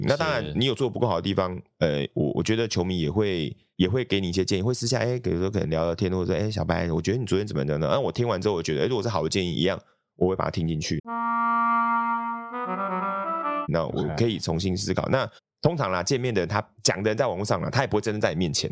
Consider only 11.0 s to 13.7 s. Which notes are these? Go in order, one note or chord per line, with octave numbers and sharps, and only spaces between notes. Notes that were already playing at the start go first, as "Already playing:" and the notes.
A#3
B3
F#3
G3
F#3
G3
E4
D4